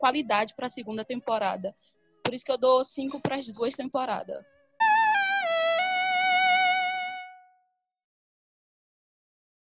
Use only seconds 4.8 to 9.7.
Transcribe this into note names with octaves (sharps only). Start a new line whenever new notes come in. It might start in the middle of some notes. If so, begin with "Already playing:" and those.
Already playing: A5
G5
E5
F#5